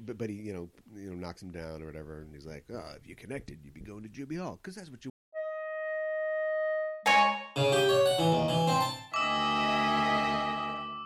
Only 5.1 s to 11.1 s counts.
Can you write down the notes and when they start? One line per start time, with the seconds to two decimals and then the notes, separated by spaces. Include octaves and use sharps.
5.35 D#5
7.06 G#3 C#5 G#5 A#5
7.56 C#3
7.72 G4
7.89 C#5
8.06 F#5
8.19 E3
8.32 D#2
8.48 E3
8.67 C4
8.81 A5
9.14 D2 D#3 D#5 E5 G5 G#5 D6 E6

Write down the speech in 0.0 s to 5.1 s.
but but he you know you know knocks him down or whatever and he's like oh if you connected you'd be going to Juvie Hall because that's what you